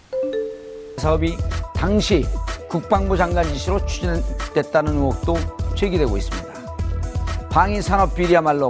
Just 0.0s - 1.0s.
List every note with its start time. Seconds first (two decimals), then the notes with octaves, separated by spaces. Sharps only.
0.13 C5
0.23 D4
0.33 A4